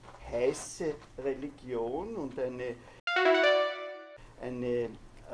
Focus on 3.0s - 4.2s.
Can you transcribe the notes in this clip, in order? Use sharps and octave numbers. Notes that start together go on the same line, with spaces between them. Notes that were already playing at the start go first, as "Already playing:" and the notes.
F5
F#4
E4
F#5
D5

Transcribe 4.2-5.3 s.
eine äh,